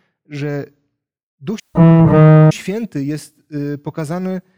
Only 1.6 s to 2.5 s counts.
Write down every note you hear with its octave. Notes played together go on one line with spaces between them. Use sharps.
E3
D#3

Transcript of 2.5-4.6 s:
Święty jest y, pokazany